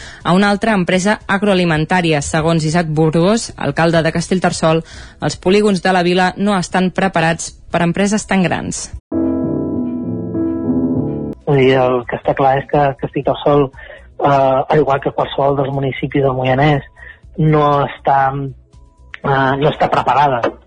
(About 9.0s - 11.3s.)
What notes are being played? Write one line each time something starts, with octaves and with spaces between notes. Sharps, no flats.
F1 E4
F2 D3 G3
B1
A2 F3 A3
F1 E4
E2 C3
D2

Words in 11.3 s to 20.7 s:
Vull dir, el que està clar és que Castellterçol, eh, al igual que qualsevol dels municipis del Moianès, no està, eh, no està preparada